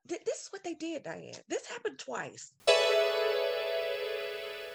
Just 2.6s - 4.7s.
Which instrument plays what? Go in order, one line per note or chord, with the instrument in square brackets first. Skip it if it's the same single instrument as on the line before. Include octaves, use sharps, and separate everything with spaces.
[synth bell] G#4 A4 B4 C#5 D5 E5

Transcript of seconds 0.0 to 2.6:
Th- this is what they did diane. This happened twice.